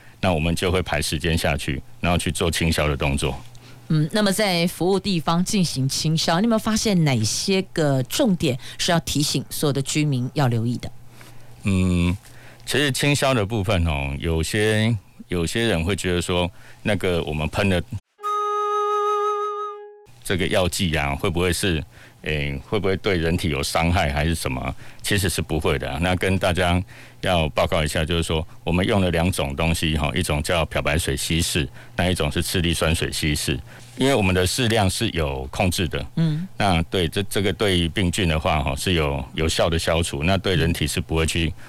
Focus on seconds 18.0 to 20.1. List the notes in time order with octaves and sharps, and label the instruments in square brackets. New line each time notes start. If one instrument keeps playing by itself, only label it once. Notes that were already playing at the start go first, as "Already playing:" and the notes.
[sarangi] G#4 [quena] D#6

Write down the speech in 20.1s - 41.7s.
这个药剂啊，会不会是？诶，会不会对人体有伤害还是什么？其实是不会的。那跟大家要报告一下，就是说我们用了两种东西哈，一种叫漂白水稀释，那一种是次氯酸水稀释。因为我们的适量是有控制的，嗯，那对这这个对于病菌的话哈是有有效的消除，那对人体是不会去